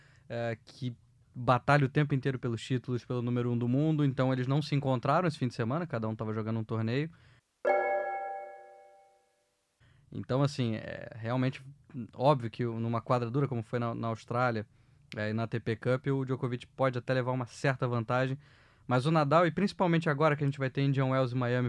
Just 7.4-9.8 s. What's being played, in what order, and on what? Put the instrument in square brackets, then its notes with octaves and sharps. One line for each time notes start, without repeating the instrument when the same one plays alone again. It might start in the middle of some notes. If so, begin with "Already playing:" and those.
[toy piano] B4 D5 G5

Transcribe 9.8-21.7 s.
Então, assim, é realmente óbvio que numa quadra dura, como foi na, na Austrália é, e na ATP Cup, o Djokovic pode até levar uma certa vantagem. Mas o Nadal, e principalmente agora que a gente vai ter Indian Wells e Miami